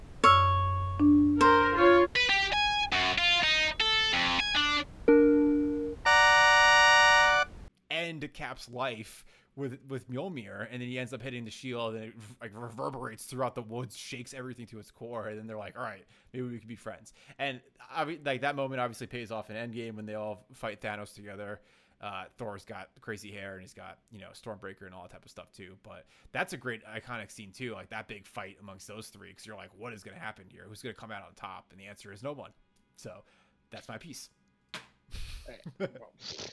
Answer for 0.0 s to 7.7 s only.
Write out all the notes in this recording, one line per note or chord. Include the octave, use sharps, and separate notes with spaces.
F#2 C#5 E6 F6
D4
A#4 C5
F4 C#5
B4
G4
G#5
F#2
F4
D#4
A4
F2
G#5
D4
D4 A#4
D5 F#5 A#5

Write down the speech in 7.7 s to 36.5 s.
end Cap's life with with Mjolnir, and then he ends up hitting the shield, and it like reverberates throughout the woods, shakes everything to its core, and then they're like, "All right, maybe we could be friends." And obvi- like that moment obviously pays off in Endgame when they all fight Thanos together. Uh, Thor's got crazy hair and he's got you know Stormbreaker and all that type of stuff too. But that's a great iconic scene too, like that big fight amongst those three. Because you're like, what is going to happen here? Who's going to come out on top? And the answer is no one. So that's my piece. well,